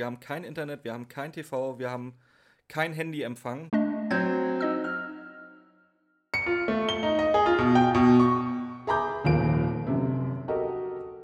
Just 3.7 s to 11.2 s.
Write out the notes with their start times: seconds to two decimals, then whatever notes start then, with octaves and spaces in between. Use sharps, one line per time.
3.73 A3 D4 D#5
4.11 F#3 C4 G6 G#6
4.61 D#4 D#5 E6
4.84 F6
6.34 C#7
6.46 F4
6.68 A3
6.89 G7
7.03 D#4
7.19 D#5
7.34 G#4
7.46 F4
7.58 B2
7.75 G5
7.95 B2
8.20 C#6
8.87 G#4 E5 A#5 B5 D6 G6
9.24 D#1 G#1 D#2 F3 F5 D7
9.87 F1 F#2 C3
10.48 F#4 G4 A4 A#4 D#5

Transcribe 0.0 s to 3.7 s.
Wir haben kein Internet, wir haben kein TV, wir haben kein Handyempfang.